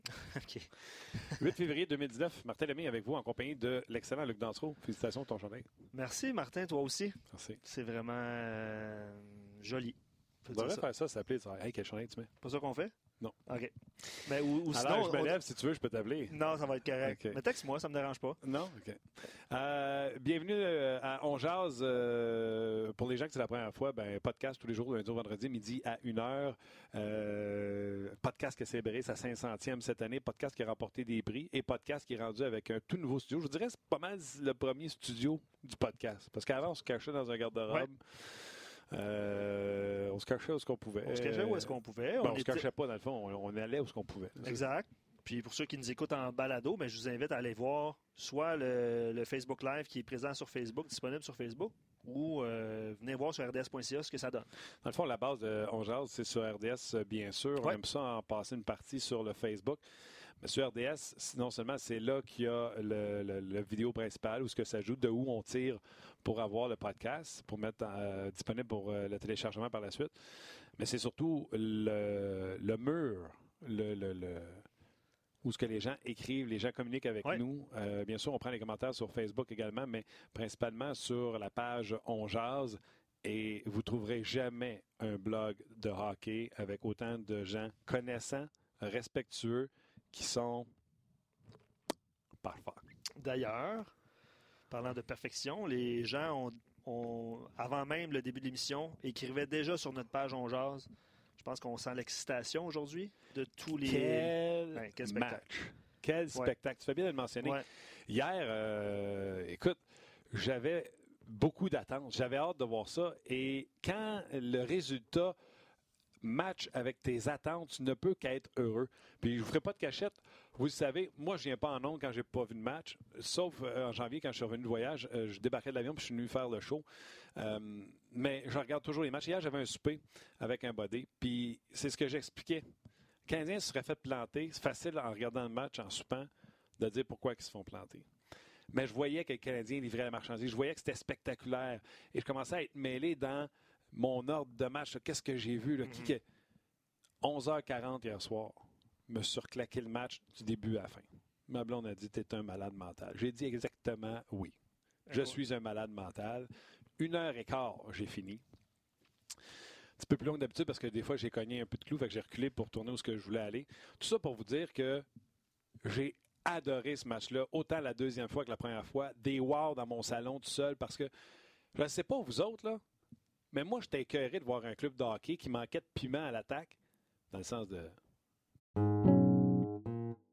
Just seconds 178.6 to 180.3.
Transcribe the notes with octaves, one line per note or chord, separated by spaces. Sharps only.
G#2
B2 F#3 C#4
A#2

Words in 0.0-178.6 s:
OK. 8 février 2019, Martin Lemay avec vous en compagnie de l'excellent Luc Dansereau. Félicitations pour ton chandail. Merci, Martin, toi aussi. Merci. C'est vraiment euh, joli. On devrait ça. faire ça, s'appeler, Hey, quel chandail tu mets? Pas ça qu'on fait? Non. OK. Mais, ou, ou Alors, sinon, je me on- lève, si tu veux, je peux t'appeler. Non, ça va être correct. Mais texte-moi, ça me dérange pas. Non? OK. Euh, bienvenue euh, à On Jazz. euh, pour les gens que c'est la première fois, ben, podcast tous les jours, lundi au vendredi, midi à 1h. Euh, podcast qui a célébré sa 500e cette année. Podcast qui a remporté des prix. Et podcast qui est rendu avec un tout nouveau studio. Je vous dirais que c'est pas mal le premier studio du podcast. Parce qu'avant, on se cachait dans un garde-robe. Euh, on se cachait où ce qu'on pouvait. On se cachait où est-ce qu'on pouvait. Ben, on se était- cachait pas, dans le fond. On, on allait où ce qu'on pouvait. Exact. Puis pour ceux qui nous écoutent en balado, ben, je vous invite à aller voir soit le, le Facebook Live qui est présent sur Facebook, disponible sur Facebook, ou euh, venez voir sur rds.ca ce que ça donne. Dans le fond, la base de On Jase, c'est sur RDS, bien sûr. On aime ça en passer une partie sur le Facebook. Mais sur RDS, non seulement c'est là qu'il y a le, le- le vidéo principal où ce que ça joue, de où on tire pour avoir le podcast, pour mettre euh, disponible pour euh, le téléchargement par la suite. Mais c'est surtout le, le mur, le- où ce que les gens écrivent, les gens communiquent avec Ouais. nous. Euh, bien sûr, on prend les commentaires sur Facebook également, mais principalement sur la page On Jase. Et vous trouverez jamais un blog de hockey avec autant de gens connaissants, respectueux, qui sont parfaits. D'ailleurs, parlant de perfection, les gens ont, ont, avant même le début de l'émission, écrivaient déjà sur notre page On Jase. Je pense qu'on sent l'excitation aujourd'hui de tous les. Quel, Ouais, quel spectacle. match! Quel spectacle! Tu fais bien de le mentionner. Ouais. Hier, euh, écoute, j'avais beaucoup d'attentes. J'avais hâte de voir ça. Et quand le résultat match avec tes attentes, tu ne peux qu'être heureux. Puis je ne vous ferai pas de cachette. Vous savez, moi, je viens pas en ondes quand j'ai pas vu de match. Sauf euh, en janvier, quand je suis revenu de voyage, euh, je débarquais de l'avion puis je suis venu faire le show. Euh, mais je regarde toujours les matchs. Hier, j'avais un souper avec un body. Puis c'est ce que j'expliquais. Le Canadien se serait fait planter. C'est facile en regardant le match, en soupant, de dire pourquoi ils se font planter. Mais je voyais que le Canadien livrait la marchandise. Je voyais que c'était spectaculaire. Et je commençais à être mêlé dans mon ordre de match. Qu'est-ce que j'ai vu? Là? Qui que- 11h40 hier soir, me suis reclaqué le match du début à la fin. Ma blonde a dit T'es un malade mental. J'ai dit exactement oui. Je Ouais. suis un malade mental. Une heure et quart, j'ai fini. Un petit peu plus long que d'habitude parce que des fois, j'ai cogné un peu de clou, fait que j'ai reculé pour tourner où ce que je voulais aller. Tout ça pour vous dire que j'ai adoré ce match-là, autant la deuxième fois que la première fois. Des wow dans mon salon tout seul parce que je ne sais pas vous autres, là, mais moi, j'étais écœuré de voir un club de hockey qui manquait de piment à l'attaque, dans le sens de,